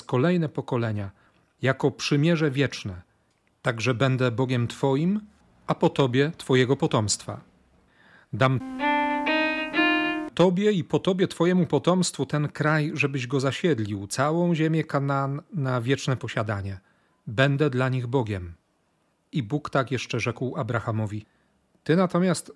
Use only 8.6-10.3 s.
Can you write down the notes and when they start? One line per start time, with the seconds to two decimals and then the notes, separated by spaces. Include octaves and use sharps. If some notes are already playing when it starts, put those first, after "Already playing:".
Already playing: C4
8.79 D4
9.26 D#4
9.72 D#4 F4